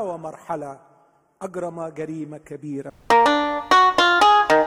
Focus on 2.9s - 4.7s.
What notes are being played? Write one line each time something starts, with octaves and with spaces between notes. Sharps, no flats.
A#3
D4
F#4
F4
G#4
D#3